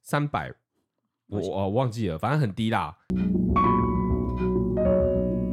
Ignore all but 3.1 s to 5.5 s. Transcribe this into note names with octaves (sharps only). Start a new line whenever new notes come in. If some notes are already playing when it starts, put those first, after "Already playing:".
Already playing: B1 F#2
G#3
A#2
B1
C#6
A#2 B5
B1
B1
B1
B1
F#3
A#2
F#3
D#5
B1 C#5
B1
B1
A#2